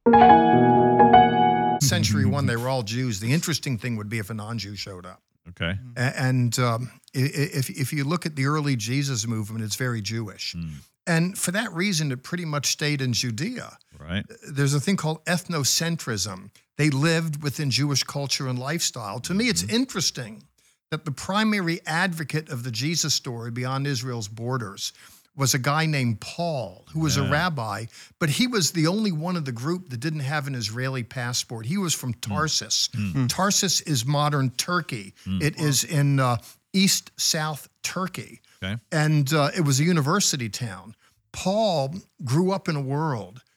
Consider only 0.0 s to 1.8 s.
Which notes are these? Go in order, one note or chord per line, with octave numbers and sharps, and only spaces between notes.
A#3
G#5
F#5
E4 G#5
B2
B2
A#3 G#5
F#5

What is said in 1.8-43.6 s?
century one, they were all Jews. The interesting thing would be if a non Jew showed up. Okay. And um, if, if you look at the early Jesus movement, it's very Jewish. Hmm. And for that reason, it pretty much stayed in Judea Right. Uh, there's a thing called ethnocentrism. They lived within Jewish culture and lifestyle. To me, it's mm-hmm. interesting that the primary advocate of the Jesus story beyond Israel's borders was a guy named Paul, who was a rabbi, but he was the only one of the group that didn't have an Israeli passport. He was from hmm. Tarsus. Hmm. Hmm. Tarsus is modern Turkey. It is in uh, east south Turkey Okay. and uh, it was a university town. Paul grew up in a world